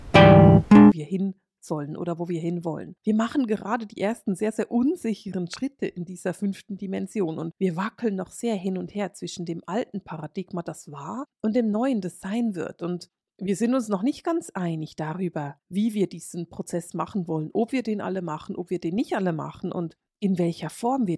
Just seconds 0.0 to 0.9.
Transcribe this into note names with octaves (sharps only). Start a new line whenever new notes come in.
D2 G#2 E3 G3 D5 G5
G#3 D4